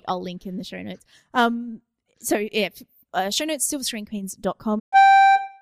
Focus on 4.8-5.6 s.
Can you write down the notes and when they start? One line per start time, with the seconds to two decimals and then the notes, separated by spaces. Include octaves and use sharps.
4.94 G5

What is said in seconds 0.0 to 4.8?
I'll link in the show notes. Um, so yeah, uh, show notes, silverscreenqueens.com.